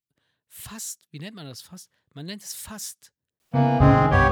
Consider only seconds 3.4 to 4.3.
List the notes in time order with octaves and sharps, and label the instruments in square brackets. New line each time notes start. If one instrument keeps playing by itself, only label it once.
[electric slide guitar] C#3 B3 [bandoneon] E3 A#3
[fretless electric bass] C#2 A2 C#4 [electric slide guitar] C#3 [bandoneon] G#3 C4 G#4
[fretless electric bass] D#3
[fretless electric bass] C2 G2 [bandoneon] B3 G4 C#5 [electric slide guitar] G5